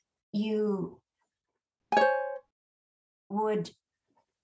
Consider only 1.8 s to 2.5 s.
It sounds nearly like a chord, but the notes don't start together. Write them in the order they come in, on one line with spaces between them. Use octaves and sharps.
G#5 C#5 C5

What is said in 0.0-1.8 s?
you